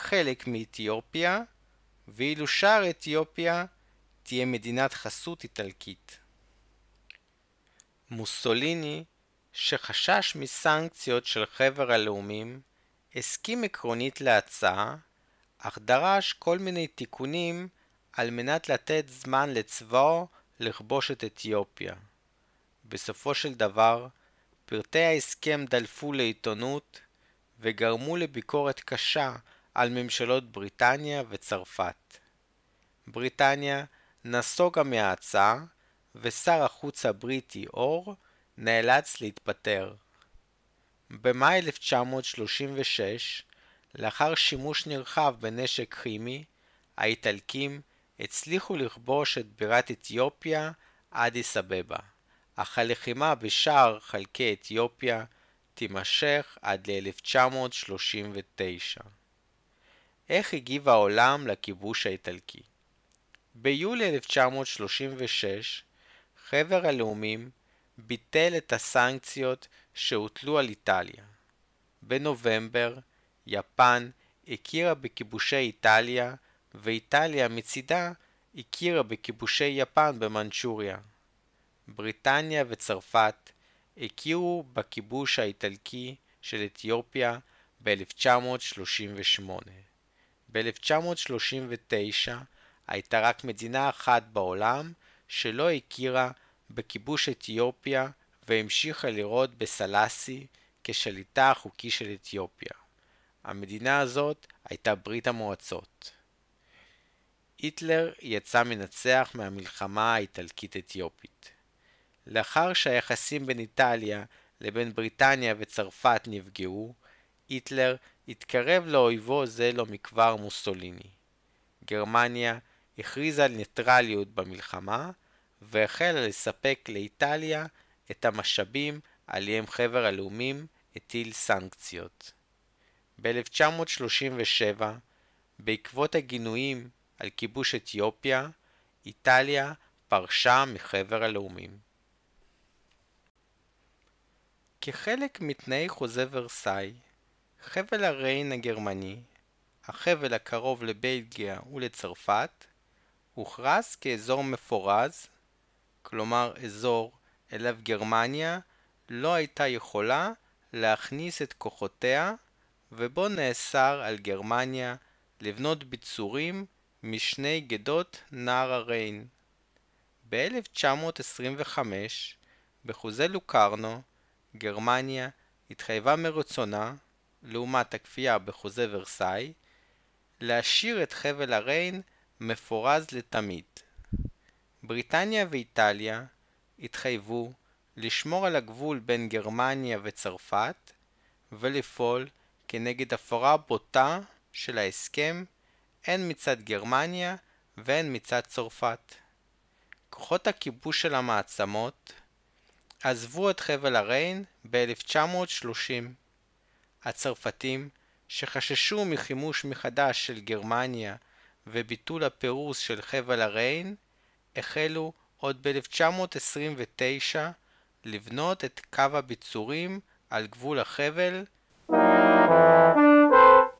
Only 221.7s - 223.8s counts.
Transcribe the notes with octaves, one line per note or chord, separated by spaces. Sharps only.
F#3 G3 A#3 D#4 E4
F2 E3
D4
C4 A4 B4 C5